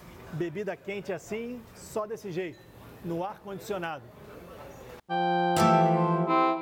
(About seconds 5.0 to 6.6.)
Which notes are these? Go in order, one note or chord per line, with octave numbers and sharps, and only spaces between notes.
F3 G5
E3 A3 G4 A4 E5
C5
C4 E4